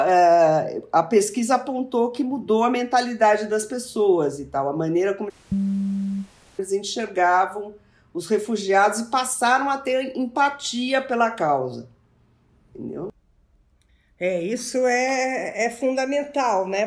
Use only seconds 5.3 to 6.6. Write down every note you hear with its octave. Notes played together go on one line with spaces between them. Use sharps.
G3